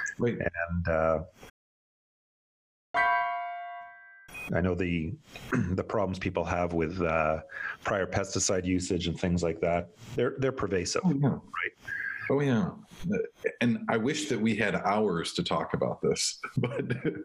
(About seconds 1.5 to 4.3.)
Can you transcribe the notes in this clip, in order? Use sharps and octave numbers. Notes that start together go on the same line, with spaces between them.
F5 B5 C#6 G6 B6 C#7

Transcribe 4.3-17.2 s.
i know the the problems people have with uh, prior pesticide usage and things like that they're they're pervasive. Oh, yeah. right Oh yeah, and I wish that we had hours to talk about this, but